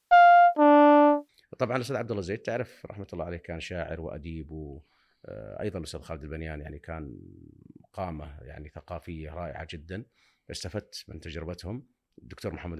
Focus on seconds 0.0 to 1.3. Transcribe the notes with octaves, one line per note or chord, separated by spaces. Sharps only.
F5
D4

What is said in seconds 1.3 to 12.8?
طبعا الأستاذ عبد الله زيد تعرف رحمة الله عليه كان شاعر وأديب وأيضا الأستاذ خالد البنيان يعني كان قامه يعني ثقافية رائعة جدا استفدت من تجربتهم الدكتور محمد